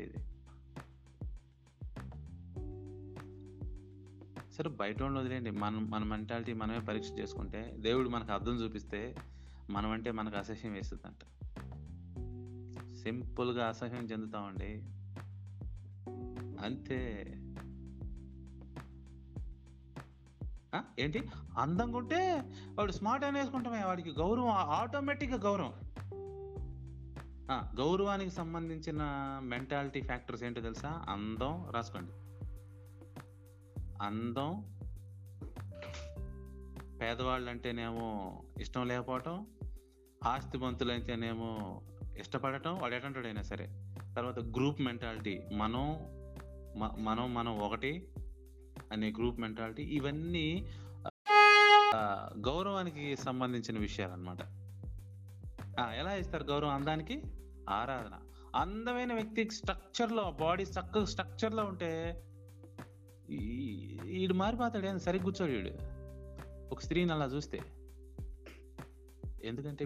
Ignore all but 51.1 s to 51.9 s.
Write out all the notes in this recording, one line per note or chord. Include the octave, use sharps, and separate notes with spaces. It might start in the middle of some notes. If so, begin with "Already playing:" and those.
G#4